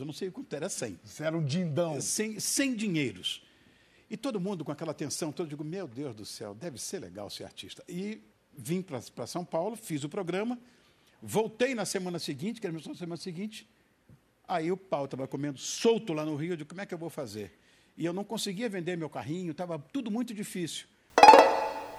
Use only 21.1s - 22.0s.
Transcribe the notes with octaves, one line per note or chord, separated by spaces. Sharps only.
E5
G#5
A5
C#5
E5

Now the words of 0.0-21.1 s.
Eu não sei quanto era 100. Você era um dindão. 100, 100 dinheiros. E todo mundo com aquela atenção toda, eu digo, meu Deus do céu, deve ser legal ser artista. E vim para São Paulo, fiz o programa, voltei na semana seguinte, que era a semana seguinte, aí o pau estava comendo solto lá no Rio, eu digo, como é que eu vou fazer? E eu não conseguia vender meu carrinho, estava tudo muito difícil.